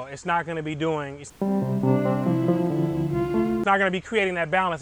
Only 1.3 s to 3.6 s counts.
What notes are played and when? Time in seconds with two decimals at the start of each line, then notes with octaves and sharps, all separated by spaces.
1.41 G3 C4
1.62 C3
1.84 C3 D4
2.05 C4
2.26 F3 E4
2.48 F3
2.69 D3 E4
2.91 D2
3.12 C2 F4
3.34 A3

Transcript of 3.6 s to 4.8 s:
not going to be creating that balance